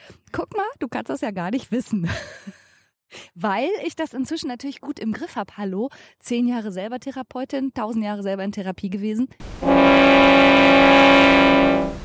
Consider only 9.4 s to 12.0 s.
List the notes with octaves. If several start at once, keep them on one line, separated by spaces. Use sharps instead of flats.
E3 F3 G3 C#4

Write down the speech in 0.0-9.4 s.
guck mal, du kannst das ja gar nicht wissen. Weil ich das inzwischen natürlich gut im Griff habe. Hallo, zehn Jahre selber Therapeutin, tausend Jahre selber in Therapie gewesen.